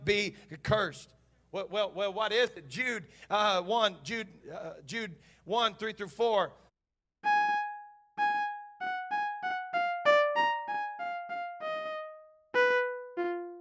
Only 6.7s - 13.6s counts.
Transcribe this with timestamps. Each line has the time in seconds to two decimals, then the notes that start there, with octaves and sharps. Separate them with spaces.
7.24 G#5
8.19 G#5
8.81 F#5
9.11 G#5
9.43 F#5
9.74 F5
10.05 D5
10.36 A#5
10.68 G#5
11.00 F5
11.30 F5
11.62 D#5
12.55 B4
13.17 F4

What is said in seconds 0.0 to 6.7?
be cursed. Well, well, well what is it? Jude uh, 1, Jude, uh, Jude 1, 3 through 4.